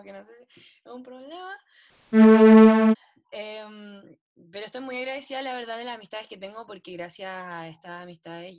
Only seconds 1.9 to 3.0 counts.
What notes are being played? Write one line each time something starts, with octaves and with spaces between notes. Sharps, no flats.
A3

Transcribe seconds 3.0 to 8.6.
Em, pero estoy muy agradecida, la verdad, de las amistades que tengo, porque gracias a estas amistades